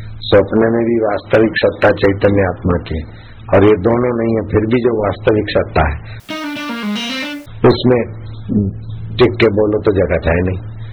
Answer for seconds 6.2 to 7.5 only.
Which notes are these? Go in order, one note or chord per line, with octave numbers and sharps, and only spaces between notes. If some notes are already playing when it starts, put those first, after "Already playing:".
D#4
D4
D4
A#3
G#3
A#3
C4
D4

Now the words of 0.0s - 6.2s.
स्वप्न में भी वास्तविक सत्ता चैतन्य आत्मा की और ये दोनों नहीं है, फिर भी जो वास्तविक सत्ता है,